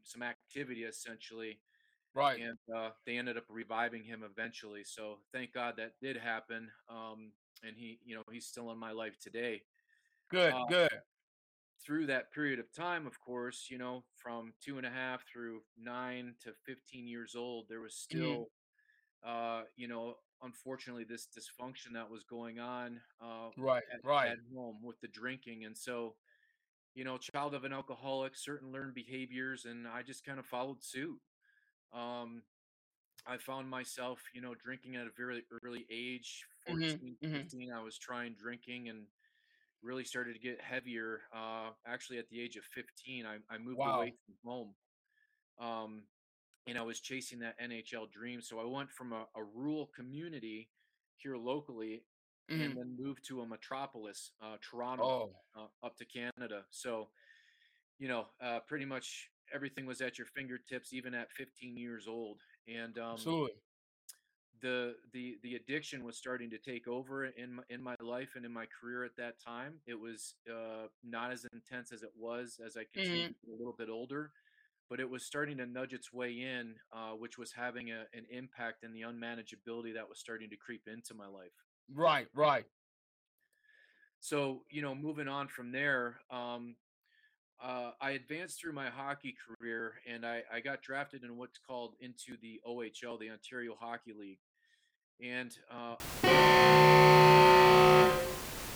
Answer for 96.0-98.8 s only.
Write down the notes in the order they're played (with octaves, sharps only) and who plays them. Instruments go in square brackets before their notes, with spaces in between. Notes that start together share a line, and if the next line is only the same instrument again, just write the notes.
[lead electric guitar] F#4 C5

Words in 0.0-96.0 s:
some activity essentially Right. and uh they ended up reviving him eventually so thank god that did happen um and he you know he's still in my life today Good, uh good. through that period of time of course you know from two and a half through nine to 15 years old there was hmm still uh you know unfortunately this dysfunction that was going on uh Right, at, right. at home with the drinking and so you know, child of an alcoholic, certain learned behaviors, and I just kind of followed suit. Um, I found myself, you know, drinking at a very early age, hmm 14, hmm 15. I was trying drinking and really started to get heavier. Uh, actually, at the age of 15, I, I moved away from home um, and I was chasing that NHL dream. So I went from a, a rural community here locally and hmm then moved to a metropolis, uh, Toronto, Oh, uh, up to Canada. So you know, uh, pretty much everything was at your fingertips, even at 15 years old. And um, absolutely. the the the addiction was starting to take over in my, in my life and in my career at that time. It was uh, not as intense as it was as I continued hmm a little bit older, but it was starting to nudge its way in, uh, which was having a, an impact in the unmanageability that was starting to creep into my life. Right, right. So, you know, moving on from there, um, uh, I advanced through my hockey career and I, I got drafted in what's called into the OHL, the Ontario Hockey League. And uh,